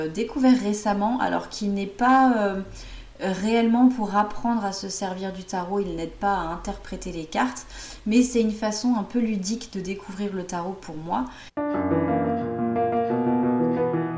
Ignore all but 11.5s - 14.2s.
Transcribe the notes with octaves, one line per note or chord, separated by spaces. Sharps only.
D4
F#2
E3
A#3
A#3
A#2
A#2
A#3
A#3
B2
B2
B2
E3
B3
E3